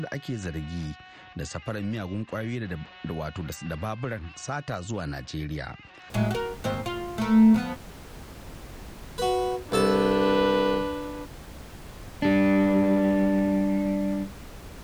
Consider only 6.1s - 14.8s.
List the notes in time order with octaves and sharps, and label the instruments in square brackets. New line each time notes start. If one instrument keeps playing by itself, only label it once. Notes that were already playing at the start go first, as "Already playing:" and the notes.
[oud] A2 F#3 G#3
F#4 A#4
D#2 G#2 C4
F4
A3 A#4
F3 B3
[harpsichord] F#4 B4
[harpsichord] C2 A4 A5 [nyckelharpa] D4 B4
[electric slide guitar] G3 D4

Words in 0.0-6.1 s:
da ake zargi da safarar miyagun ƙwayoyi da wato da baburan sata zuwa Najeriya.